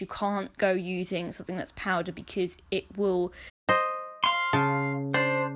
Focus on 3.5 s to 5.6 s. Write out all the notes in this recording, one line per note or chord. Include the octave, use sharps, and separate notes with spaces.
C5 D#5
F5 C6
C#3 A5
D4 C5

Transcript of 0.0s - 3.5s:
You can't go using something that's powder because it will